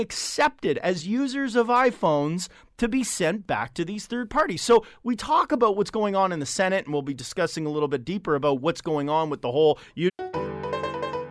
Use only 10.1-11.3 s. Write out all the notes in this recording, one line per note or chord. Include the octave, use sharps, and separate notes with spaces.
F#4
E2 D3 G3 B4
B4
C5
C5
B4
C5
B4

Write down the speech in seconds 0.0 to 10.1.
accepted as users of iPhones to be sent back to these third parties. So we talk about what's going on in the Senate, and we'll be discussing a little bit deeper about what's going on with the whole you